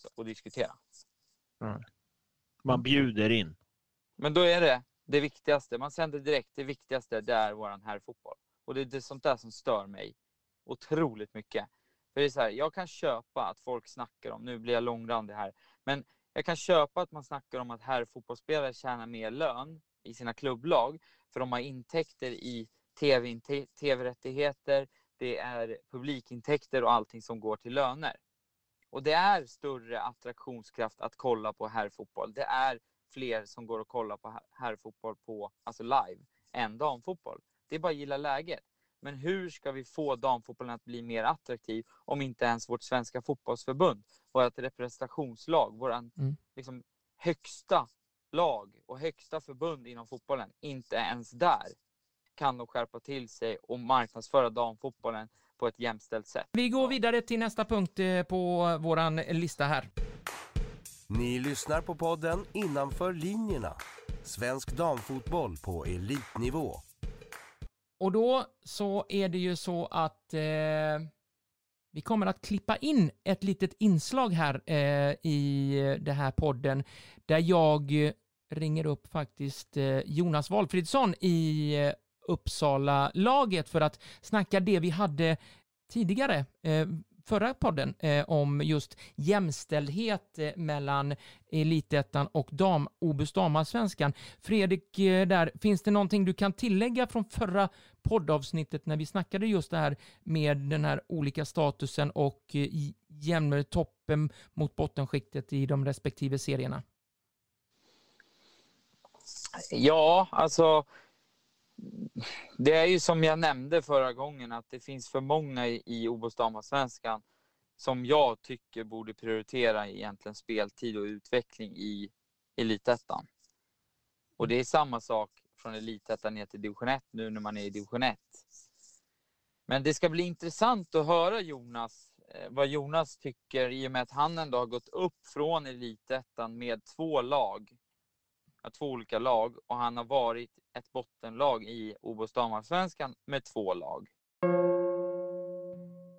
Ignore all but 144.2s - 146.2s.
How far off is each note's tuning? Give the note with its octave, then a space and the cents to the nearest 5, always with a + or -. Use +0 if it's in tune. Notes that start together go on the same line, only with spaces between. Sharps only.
F3 +0 C#5 -35